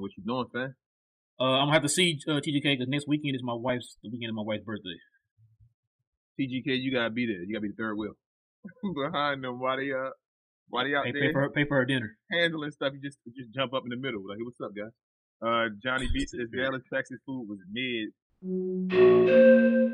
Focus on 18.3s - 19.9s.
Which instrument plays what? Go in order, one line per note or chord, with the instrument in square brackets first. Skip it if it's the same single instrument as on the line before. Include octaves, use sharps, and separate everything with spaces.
[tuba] F#3
[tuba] A#1 [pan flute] F#4
[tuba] A#3 [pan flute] C5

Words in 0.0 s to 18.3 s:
What you doing, fam? Uh, I'm gonna have to see uh, TGK because next weekend is my wife's the weekend of my wife's birthday. TGK, you gotta be there. You gotta be the third wheel. Behind them Why they uh while they out Pay, there pay for her, pay for her dinner. handling stuff, you just you just jump up in the middle. Like, hey, what's up, guys? Uh, Johnny B says Dallas Texas food was mid.